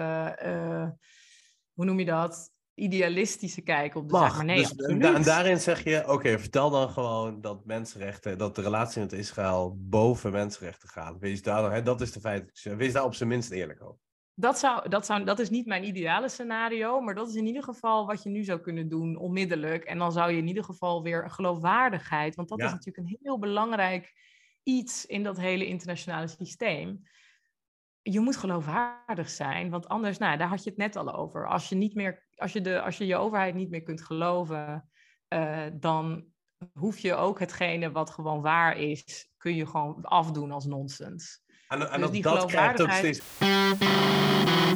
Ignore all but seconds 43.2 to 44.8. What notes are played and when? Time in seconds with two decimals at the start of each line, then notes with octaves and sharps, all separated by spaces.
43.43 G3
43.82 D2 G3
44.47 E3 F#3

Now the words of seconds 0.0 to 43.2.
uh, uh, hoe noem je dat? Idealistische kijk op de Mag, zaak. Maar nee, dus, en, da en, daarin zeg je, oké, okay, vertel dan gewoon dat mensenrechten, dat de relatie met Israël boven mensenrechten gaat. Wees daar, hè, dat is de feit. Wees daar op zijn minst eerlijk over. Dat, zou, dat, zou, dat is niet mijn ideale scenario, maar dat is in ieder geval wat je nu zou kunnen doen, onmiddellijk. En dan zou je in ieder geval weer geloofwaardigheid, want dat Ja. is natuurlijk een heel belangrijk iets in dat hele internationale systeem. Je moet geloofwaardig zijn, want anders, nou, daar had je het net al over. Als je, niet meer, als je, de, als je je overheid niet meer kunt geloven, uh, dan hoef je ook hetgene wat gewoon waar is, kun je gewoon afdoen als nonsens. En, en Dus dat, krijgt ook steeds